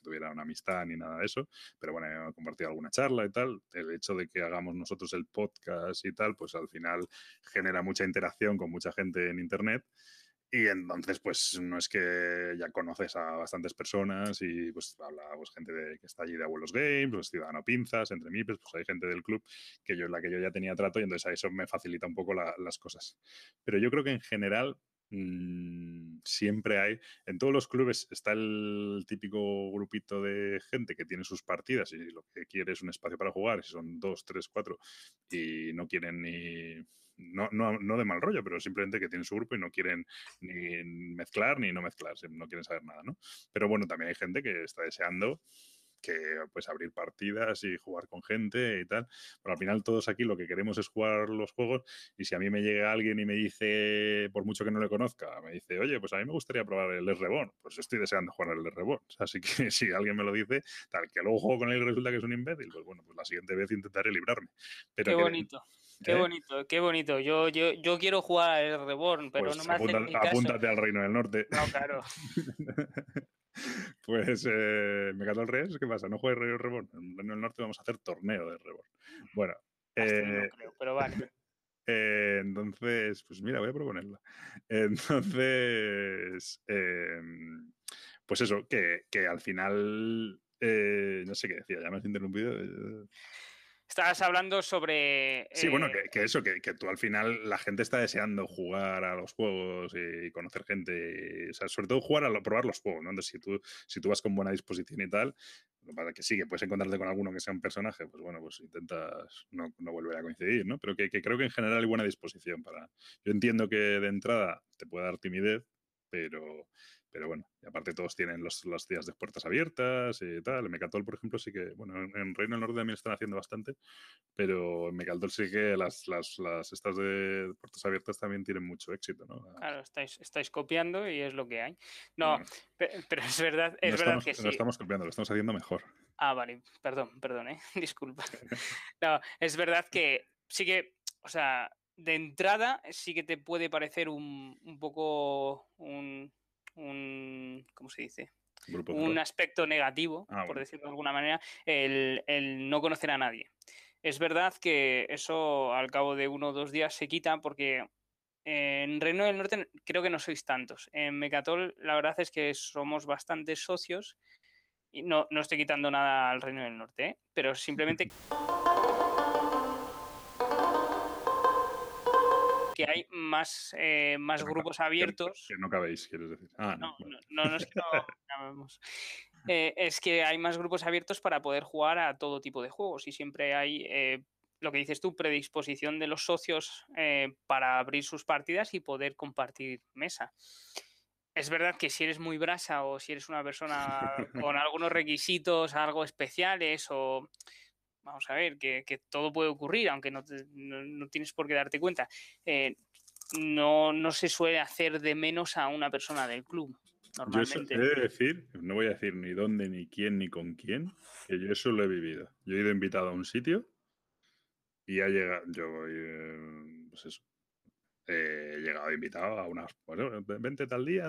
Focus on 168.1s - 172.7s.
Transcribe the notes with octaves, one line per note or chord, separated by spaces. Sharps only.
D4
F4
F4
G#3
G3
B3
G#3
F4
D4
D4
C4
B3
D4
G4
F4
D#4
G4
C5
C5
B4
C5
C5
C5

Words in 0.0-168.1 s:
tuviera una amistad ni nada de eso, pero bueno, he compartido alguna charla y tal. El hecho de que hagamos nosotros el podcast y tal, pues al final genera mucha interacción con mucha gente en Internet Y entonces, pues no es que ya conoces a bastantes personas y pues habla pues, gente de, que está allí de Abuelos Games, pues Ciudadano Pinzas, entre mí, pues, pues hay gente del club que yo la que yo ya tenía trato y entonces a eso me facilita un poco las cosas. Pero yo creo que en general Mm, siempre hay, en todos los clubes está el típico grupito de gente que tiene sus partidas y lo que quiere es un espacio para jugar, si son dos, tres, cuatro, y no quieren ni, no, no, no de mal rollo, pero simplemente que tienen su grupo y no quieren ni mezclar ni no mezclar, no quieren saber nada, ¿no? Pero bueno, también hay gente que está deseando que pues abrir partidas y jugar con gente y tal. Pero al final todos aquí lo que queremos es jugar los juegos y si a mí me llega alguien y me dice, por mucho que no le conozca, me dice, oye, pues a mí me gustaría probar el Reborn, pues estoy deseando jugar el Reborn. Así que si alguien me lo dice, tal que luego juego con él y resulta que es un imbécil, pues bueno, pues la siguiente vez intentaré librarme. Pero qué bonito. Qué ¿Eh? bonito, qué bonito. Yo, yo, yo quiero jugar al Reborn, pero pues no me hace Apúntate al Reino del Norte. No, claro. Pues eh, me el Reyes, ¿qué pasa? No juegue Rey Reborn. En el Norte vamos a hacer torneo de Reborn. Bueno. Eh, creo, pero vale. Eh, entonces, pues mira, voy a proponerla. Entonces, em, pues eso, que, que al final, eh, no sé qué decía, ya me has interrumpido. Estabas hablando sobre. Sí, bueno, eh, que, eso, que, tú al final la gente está deseando jugar a los juegos y conocer gente. o sea, sobre todo jugar a probar los juegos, ¿no? Entonces, si tú, si tú vas con buena disposición y tal, para que sí, que puedes encontrarte con alguno que sea un personaje, pues bueno, pues intentas no, no volver a coincidir, ¿no? Pero que, que creo que en general hay buena disposición para. Yo entiendo que de entrada te puede dar timidez, pero pero bueno, y aparte todos tienen los, días de puertas abiertas y tal. En Mecatol, por ejemplo, sí que, bueno, en, Reino del Norte también están haciendo bastante, pero en Mecatol sí que las, las, las, estas de puertas abiertas también tienen mucho éxito, ¿no? Claro, estáis, estáis copiando y es lo que hay. No, pero es verdad, es verdad que sí. No estamos copiando, lo estamos haciendo mejor. Ah, vale, perdón, perdón, ¿eh? disculpa. No, es verdad que sí que, o sea, de entrada sí que te puede parecer un, un poco un un, ¿cómo se dice? un aspecto negativo, ah, por decirlo de alguna manera, el, no conocer a nadie. Es verdad que eso al cabo de uno o dos días se quita porque en Reino del Norte creo que no sois tantos. En Mecatol la verdad es que somos bastantes socios no, no estoy quitando nada al Reino del Norte, ¿eh? pero simplemente